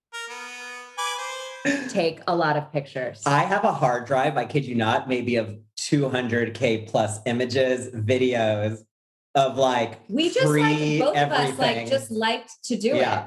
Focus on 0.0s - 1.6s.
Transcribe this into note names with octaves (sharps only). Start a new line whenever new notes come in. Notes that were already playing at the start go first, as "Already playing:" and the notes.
A#4
B3
B4 G#5 D6
C5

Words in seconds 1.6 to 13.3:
take a lot of pictures. I have a hard drive, I kid you not, maybe of 200K plus images, videos of like we just free like both of us like just liked to do Yeah.